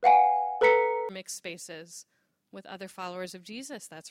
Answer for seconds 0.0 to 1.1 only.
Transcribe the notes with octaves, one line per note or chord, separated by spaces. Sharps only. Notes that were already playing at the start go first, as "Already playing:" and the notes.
B4 F5 F#5 G#5
A4 B4 A#5 B6 C#7